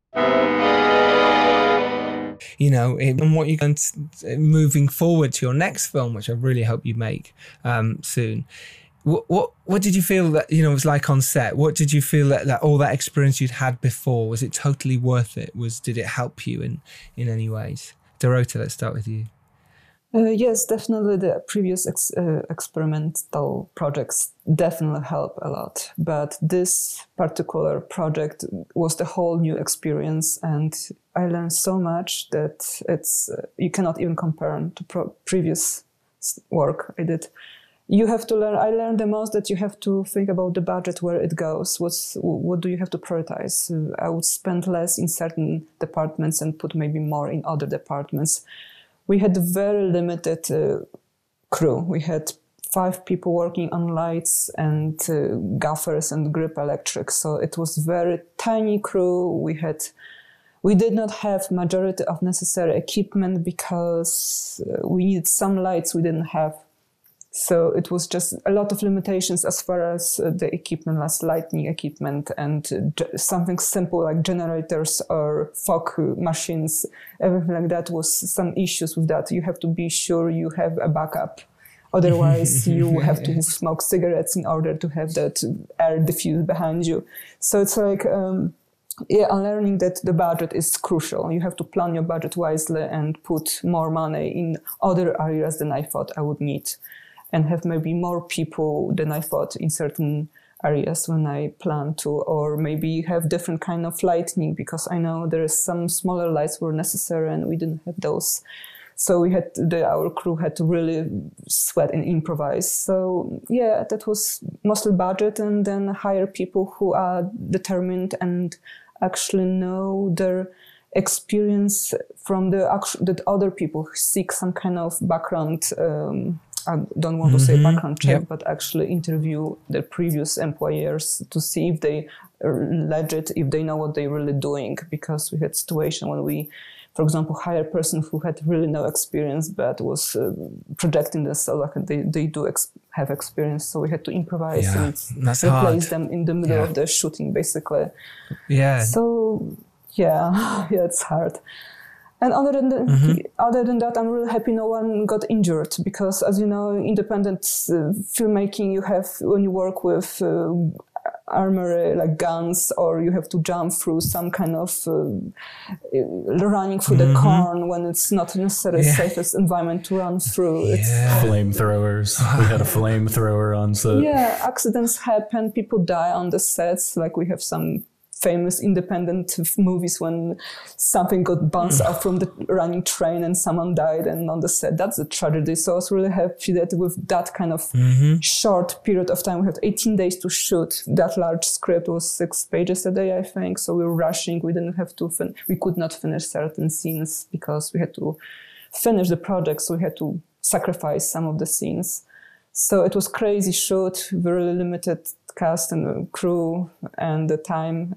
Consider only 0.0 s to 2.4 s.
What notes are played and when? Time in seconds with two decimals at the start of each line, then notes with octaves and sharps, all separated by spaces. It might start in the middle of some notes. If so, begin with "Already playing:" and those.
0.15 D#2 G#2 C3 B3 E5
0.61 G#4 B4 D5 D#5 F5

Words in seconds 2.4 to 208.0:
you know and what you're going to, moving forward to your next film which i really hope you make um, soon what, what what did you feel that you know was like on set? What did you feel that, that all that experience you'd had before was it totally worth it? Was did it help you in in any ways? Dorota, let's start with you. Uh, yes, definitely. The previous ex- uh, experimental projects definitely help a lot, but this particular project was the whole new experience, and I learned so much that it's uh, you cannot even compare to pro- previous work I did you have to learn i learned the most that you have to think about the budget where it goes. What's what do you have to prioritize? Uh, i would spend less in certain departments and put maybe more in other departments. We had very limited uh, crew. We had five people working on lights and uh, gaffers and grip electric so it was very tiny crew. We had we did not have majority of necessary equipment because uh, we needed some lights we didn't have so it was just a lot of limitations as far as uh, the equipment, as lightning equipment and uh, something simple like generators or fog machines, everything like that was some issues with that. You have to be sure you have a backup. Otherwise, you have to smoke cigarettes in order to have that air diffuse behind you. So it's like, um, yeah, I'm learning that the budget is crucial. You have to plan your budget wisely and put more money in other areas than I thought I would need and have maybe more people than I thought in certain areas when I plan to, or maybe have different kind of lighting because I know there is some smaller lights were necessary and we didn't have those. So we had the, our crew had to really sweat and improvise. So yeah, that was mostly budget and then hire people who are determined and actually know their experience from the that other people seek some kind of background. Um, I don't want to say Mhm. background check, Yep. but actually interview the previous employers to see if they are legit, if they know what they're really doing. Because we had situation when we, for example, hire a person who had really no experience but was uh, projecting themselves like they, they do ex- have experience. So we had to improvise Yeah, and replace hard. them in the middle Yeah. of the shooting, basically. Yeah. So yeah, yeah, it's hard. And other than the, Mhm. other than that, I'm really happy no one got injured because, as you know, independent uh, filmmaking, you have when you work with uh, armory like guns, or you have to jump through some kind of uh, uh, running through the Mhm. corn when it's not necessarily Yeah. safest environment to run through. It's, Flamethrowers. we had a flamethrower on set. yeah, accidents happen. People die on the sets. Like we have some famous independent movies when something got bounced off from the running train and someone died and on the set. That's a tragedy. So I was really happy that with that kind of Mhm. short period of time, we had 18 days to shoot. That large script was six pages a day, I think. So we were rushing. We didn't have to fin- we could not finish certain scenes because we had to finish the project. So we had to sacrifice some of the scenes. So it was crazy shoot, very limited cast and crew and the time.